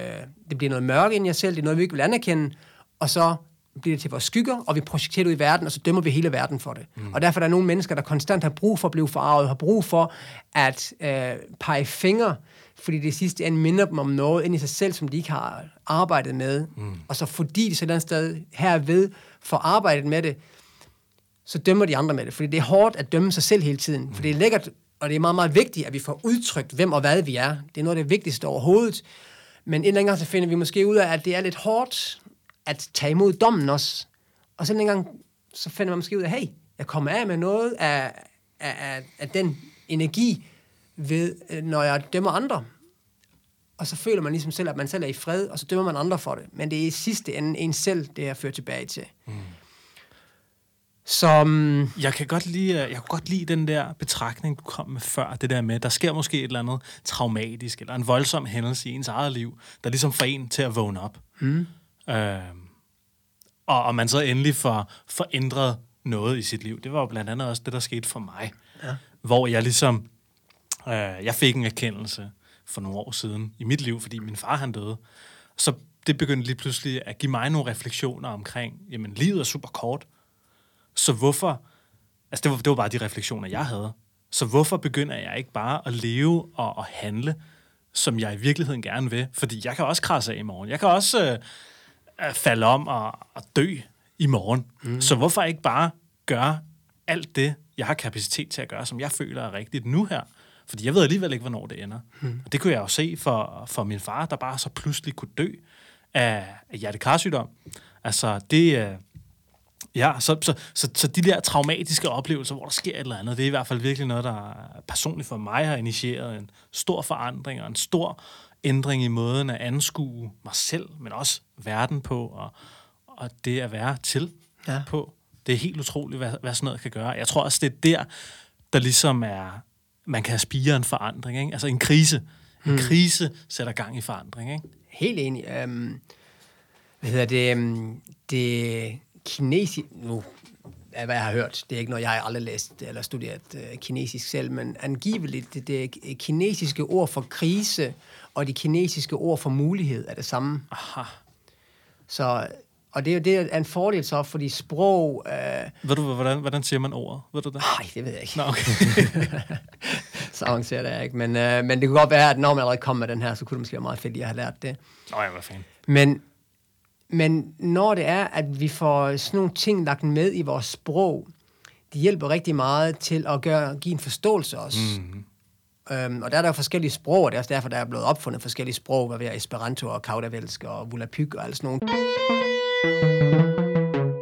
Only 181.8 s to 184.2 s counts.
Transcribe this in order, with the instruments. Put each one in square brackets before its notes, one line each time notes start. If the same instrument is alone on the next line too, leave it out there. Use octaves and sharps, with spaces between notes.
[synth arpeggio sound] A3
[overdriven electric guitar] A#4
[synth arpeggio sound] A#3 [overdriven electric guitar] B4
[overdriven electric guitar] C5
[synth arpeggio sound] A#3
[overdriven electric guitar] B4
[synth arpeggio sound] E3
D#3
D3
D#3
E3
F3
E3
C#3